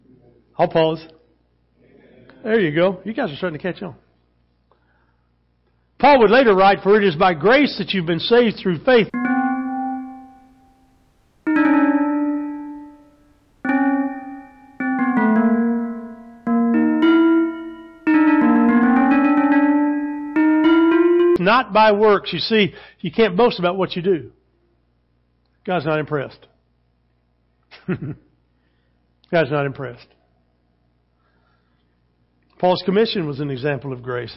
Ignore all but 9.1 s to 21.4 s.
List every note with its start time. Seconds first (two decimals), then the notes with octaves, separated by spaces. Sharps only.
9.14 B3
9.25 C4
11.47 D#4
11.56 D4
11.65 C#4
11.74 D4
13.65 C4
13.69 C#4
14.80 C4
14.99 B3
15.17 A3
15.36 A#3
16.47 A#3
16.74 D#4
17.02 E4
18.07 D#4
18.14 D4
18.28 D4
18.41 A#3
18.55 A#3
18.69 B3
18.83 C4
18.96 C#4
19.11 D4
19.25 D4
19.37 C#4
19.52 D4
20.36 D#4
20.64 E4
20.91 F4
21.20 F4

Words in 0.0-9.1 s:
I'll pause. There you go. You guys are starting to catch on. Paul would later write, For it is by grace that you've been saved through faith,